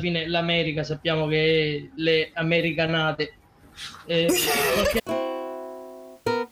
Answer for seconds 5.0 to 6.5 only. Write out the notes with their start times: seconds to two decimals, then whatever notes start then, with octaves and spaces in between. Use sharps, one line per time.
5.06 C4 E4 F#4
6.26 B3 A#4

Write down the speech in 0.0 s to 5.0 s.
fine l'America sappiamo che le americanate. Eh, qualche,